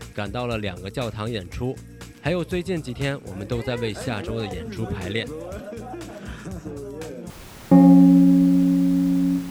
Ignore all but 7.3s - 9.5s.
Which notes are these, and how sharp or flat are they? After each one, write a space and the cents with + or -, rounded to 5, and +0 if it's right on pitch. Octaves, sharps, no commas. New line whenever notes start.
F3 +30 C#4 -20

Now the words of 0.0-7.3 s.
赶到了两个教堂演出，还有最近几天我们都在为下周的演出排练。